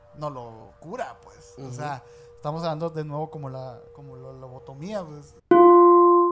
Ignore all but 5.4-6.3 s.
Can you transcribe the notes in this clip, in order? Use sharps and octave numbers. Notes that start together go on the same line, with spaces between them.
F4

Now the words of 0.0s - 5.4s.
no lo cura, pues. O sea, estamos hablando de nuevo como la, como la lobotomía, pues.